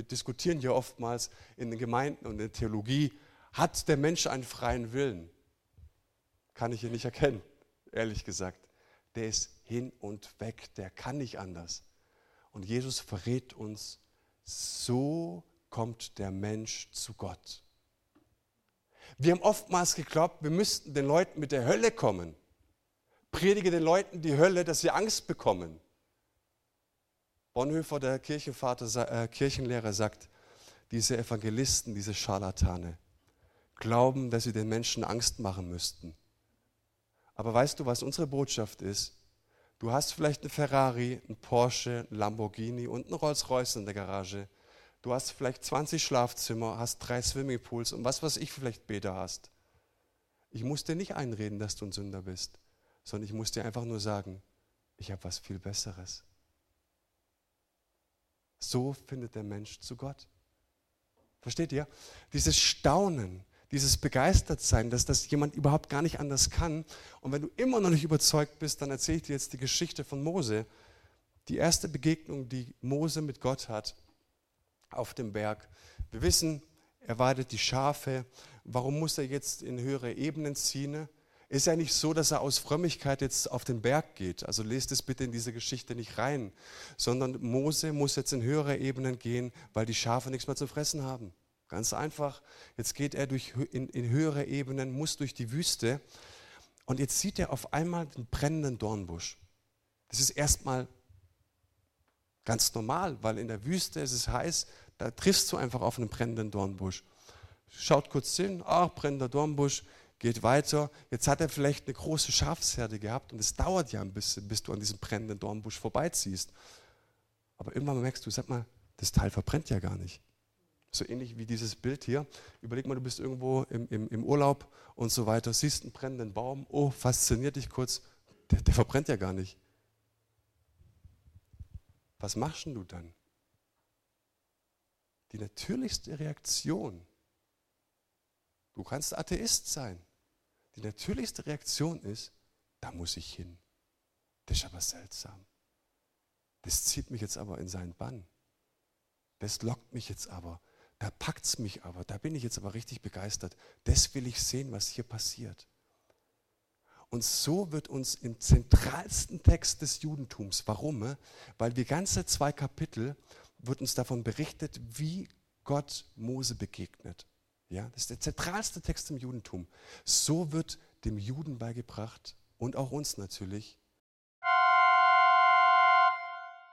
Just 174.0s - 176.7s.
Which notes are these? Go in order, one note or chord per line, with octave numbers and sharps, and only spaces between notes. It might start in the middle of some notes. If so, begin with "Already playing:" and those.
F5 F#5 C6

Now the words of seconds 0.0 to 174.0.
Wir diskutieren hier oftmals in den Gemeinden und in der Theologie, hat der Mensch einen freien Willen? Kann ich hier nicht erkennen, ehrlich gesagt. Der ist hin und weg, der kann nicht anders. Und Jesus verrät uns, so kommt der Mensch zu Gott. Wir haben oftmals geglaubt, wir müssten den Leuten mit der Hölle kommen. Predige den Leuten die Hölle, dass sie Angst bekommen. Bonhoeffer, der Kirchenvater, äh, Kirchenlehrer, sagt, diese Evangelisten, diese Scharlatane, glauben, dass sie den Menschen Angst machen müssten. Aber weißt du, was unsere Botschaft ist? Du hast vielleicht eine Ferrari, ein Porsche, ein Lamborghini und ein Rolls-Royce in der Garage. Du hast vielleicht 20 Schlafzimmer, hast drei Swimmingpools und was, was ich vielleicht Bäder hast. Ich muss dir nicht einreden, dass du ein Sünder bist, sondern ich muss dir einfach nur sagen, ich habe was viel Besseres. So findet der Mensch zu Gott. Versteht ihr? Dieses Staunen, dieses Begeistertsein, dass das jemand überhaupt gar nicht anders kann. Und wenn du immer noch nicht überzeugt bist, dann erzähle ich dir jetzt die Geschichte von Mose. Die erste Begegnung, die Mose mit Gott hat auf dem Berg. Wir wissen, er weidet die Schafe. Warum muss er jetzt in höhere Ebenen ziehen? Ist ja nicht so, dass er aus Frömmigkeit jetzt auf den Berg geht. Also lest es bitte in diese Geschichte nicht rein, sondern Mose muss jetzt in höhere Ebenen gehen, weil die Schafe nichts mehr zu fressen haben. Ganz einfach. Jetzt geht er durch, in, in höhere Ebenen, muss durch die Wüste und jetzt sieht er auf einmal den brennenden Dornbusch. Das ist erstmal ganz normal, weil in der Wüste ist es heiß, da triffst du einfach auf einen brennenden Dornbusch. Schaut kurz hin, ach, brennender Dornbusch, geht weiter. Jetzt hat er vielleicht eine große Schafsherde gehabt und es dauert ja ein bisschen, bis du an diesem brennenden Dornbusch vorbeiziehst. Aber irgendwann merkst du, sag mal, das Teil verbrennt ja gar nicht. So ähnlich wie dieses Bild hier. Überleg mal, du bist irgendwo im, im, im Urlaub und so weiter, siehst einen brennenden Baum, oh, fasziniert dich kurz, der, der verbrennt ja gar nicht. Was machst du dann? Die natürlichste Reaktion. Du kannst Atheist sein. Die natürlichste Reaktion ist, da muss ich hin. Das ist aber seltsam. Das zieht mich jetzt aber in seinen Bann. Das lockt mich jetzt aber. Da packt es mich aber. Da bin ich jetzt aber richtig begeistert. Das will ich sehen, was hier passiert. Und so wird uns im zentralsten Text des Judentums, warum? Weil die ganze zwei Kapitel wird uns davon berichtet, wie Gott Mose begegnet. Ja, das ist der zentralste Text im Judentum. So wird dem Juden beigebracht und auch uns natürlich,